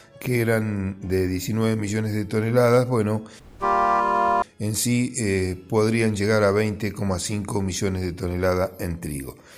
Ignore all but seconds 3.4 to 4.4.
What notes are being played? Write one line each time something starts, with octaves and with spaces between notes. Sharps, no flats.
G3 A#3 F4 G4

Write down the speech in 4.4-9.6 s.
en sí podrían llegar a 20,5 millones de toneladas en trigo.